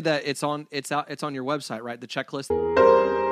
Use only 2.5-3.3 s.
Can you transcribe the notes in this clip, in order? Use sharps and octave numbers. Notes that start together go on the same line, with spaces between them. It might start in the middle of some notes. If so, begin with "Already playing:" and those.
Already playing: E2 G#4 A#4
G3 A#4 C5